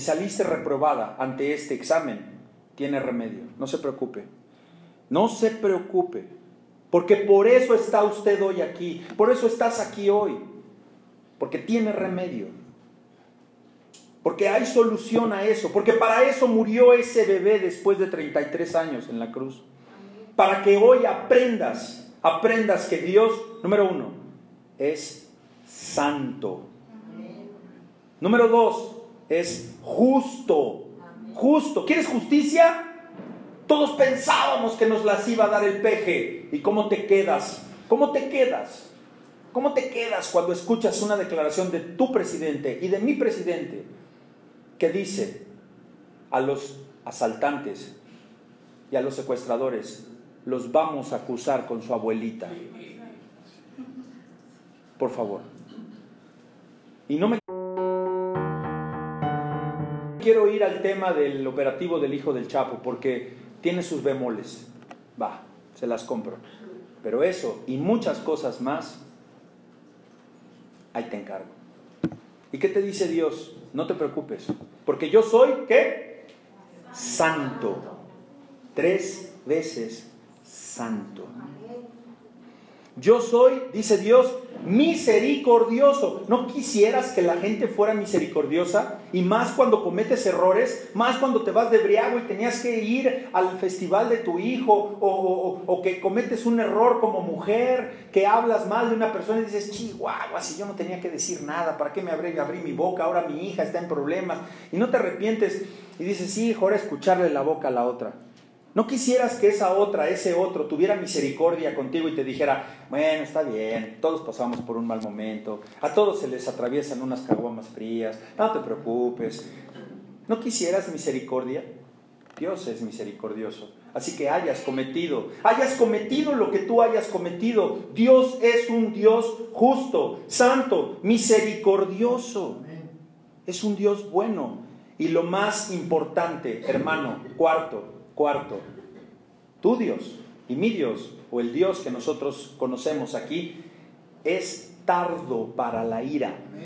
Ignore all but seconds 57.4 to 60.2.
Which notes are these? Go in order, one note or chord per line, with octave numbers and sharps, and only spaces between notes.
F#3
F#3
F#3
D#2
D#2
D#2
D3 F#5
D#2
D3